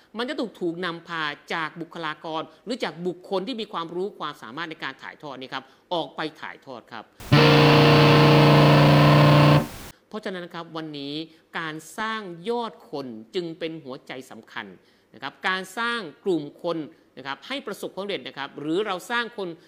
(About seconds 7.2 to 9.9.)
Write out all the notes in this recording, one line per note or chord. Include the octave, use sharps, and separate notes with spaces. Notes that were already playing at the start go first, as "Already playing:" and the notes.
D3 A#3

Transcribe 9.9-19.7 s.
เพราะฉะนั้นครับวันนี้การสร้างยอดคนจึงเป็นหัวใจสำคัญนะครับการสร้างกลุ่มคนนะครับให้ประสบความสำเร็จนะครับหรือเราสร้างคน